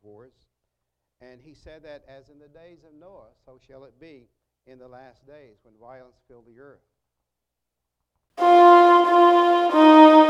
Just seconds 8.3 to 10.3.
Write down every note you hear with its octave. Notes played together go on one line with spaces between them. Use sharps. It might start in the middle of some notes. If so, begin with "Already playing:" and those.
F4
F4
D#4